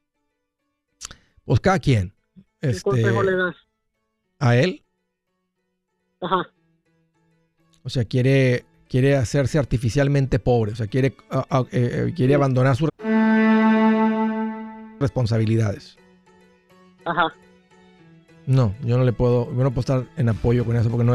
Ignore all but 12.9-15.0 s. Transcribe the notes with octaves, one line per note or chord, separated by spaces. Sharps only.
A3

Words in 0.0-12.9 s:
Pues cada quien. ¿Qué este, consejo le das? ¿A él? Ajá. O sea, quiere, quiere hacerse artificialmente pobre, o sea, quiere, uh, eh, quiere abandonar sus